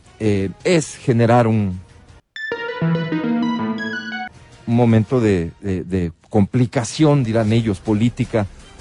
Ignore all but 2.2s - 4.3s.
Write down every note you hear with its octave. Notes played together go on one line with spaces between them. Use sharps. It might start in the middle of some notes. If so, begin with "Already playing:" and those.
A6
A#4
B4
E3
B4
D#4
A#3
B5
A2
G#6
F#6
F#5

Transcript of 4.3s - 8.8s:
momento de complicación, dirán ellos, política